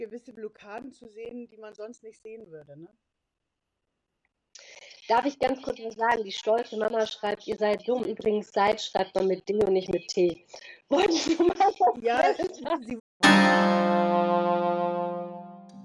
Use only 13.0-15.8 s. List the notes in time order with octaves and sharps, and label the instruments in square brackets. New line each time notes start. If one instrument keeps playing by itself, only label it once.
[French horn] F3 [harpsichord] G3 G#5 C6 [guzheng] D4 D#4 A4